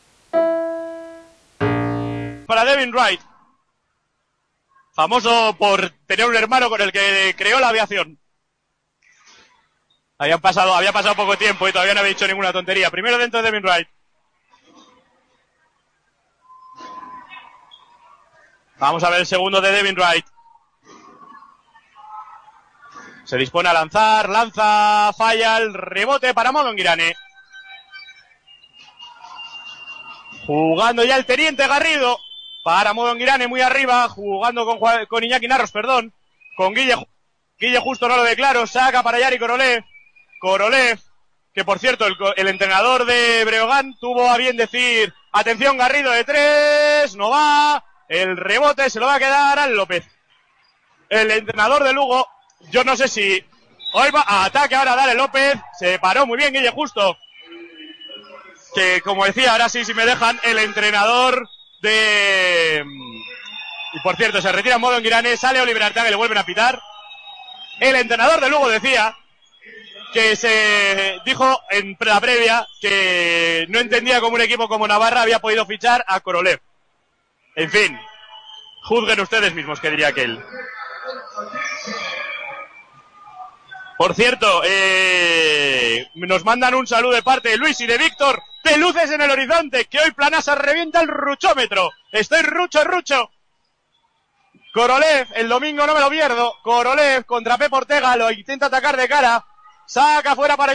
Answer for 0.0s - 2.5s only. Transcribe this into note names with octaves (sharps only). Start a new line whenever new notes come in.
E4
A#1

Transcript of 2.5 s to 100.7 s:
para Devin Wright famoso por tener un hermano con el que creó la aviación. Habían pasado, había pasado poco tiempo y todavía no había dicho ninguna tontería. Primero dentro de Devin Wright. Vamos a ver el segundo de Devin Wright. Se dispone a lanzar, lanza, falla el rebote para Girane. Jugando ya el teniente Garrido para Modonguirane muy arriba, jugando con, con Iñaki Narros, perdón, con Guille, Guille justo no lo declaro, saca para Yari Korolev, Korolev, que por cierto el, entrenador de Breogán tuvo a bien decir, atención Garrido de tres, no va, el rebote se lo va a quedar al López. El entrenador de Lugo, yo no sé si hoy va a ataque ahora Dale López, se paró muy bien Guille Justo, que como decía, ahora sí, si me dejan, el entrenador de... Y por cierto, se retira modo en sale Oliver Arteaga y le vuelven a pitar. El entrenador de Lugo decía que se dijo en la previa que no entendía cómo un equipo como Navarra había podido fichar a Korolev. En fin, juzguen ustedes mismos, que diría aquel. Por cierto, eh, nos mandan un saludo de parte de Luis y de Víctor de luces en el horizonte, que hoy Planasa revienta el ruchómetro. Estoy rucho, rucho. Korolev, el domingo no me lo pierdo. Korolev contra Pep Ortega, lo intenta atacar de cara. Saca fuera para